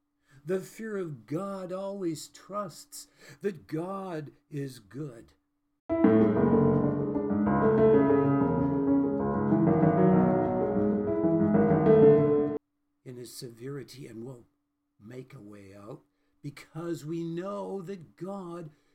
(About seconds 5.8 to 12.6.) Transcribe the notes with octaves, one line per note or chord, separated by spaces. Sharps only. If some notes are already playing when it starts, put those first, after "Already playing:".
E4
A2
G#3
F#1
D3
G#3
D4
G#3
D4
G#2
C#2
A3
A3
C#3
C#3
C#3
E1
C#3
C#3
C#4
G#3
C#2
G#2
E3
G#1
G#1
F#3
B1
F#3
B1
G#3
G#2
G#3
E4
E3
G#2
G#1
G#1
A3
D3
D3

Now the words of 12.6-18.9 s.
in his severity and will make a way out because we know that God